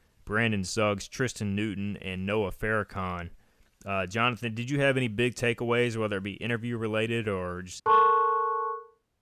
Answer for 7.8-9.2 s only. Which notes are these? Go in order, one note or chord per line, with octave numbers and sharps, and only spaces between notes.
A4 A#4 A5 C6 C#6 F#6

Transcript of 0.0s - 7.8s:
Brandon Suggs, Tristen Newton, and Noah Farrakhan. Uh, Jonathan, did you have any big takeaways, whether it be interview related or just